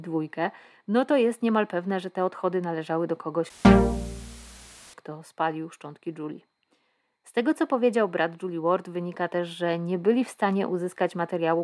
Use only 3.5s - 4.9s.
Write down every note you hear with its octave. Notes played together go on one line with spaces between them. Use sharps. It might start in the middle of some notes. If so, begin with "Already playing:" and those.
A#1 G3 A#3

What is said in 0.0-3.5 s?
dwójkę, no to jest niemal pewne, że te odchody należały do kogoś,